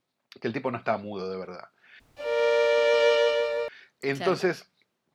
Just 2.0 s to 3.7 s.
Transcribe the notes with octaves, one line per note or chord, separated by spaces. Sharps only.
A#4 D5